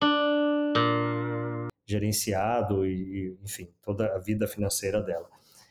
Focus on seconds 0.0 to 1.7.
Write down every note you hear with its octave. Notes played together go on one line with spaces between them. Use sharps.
D4
A#2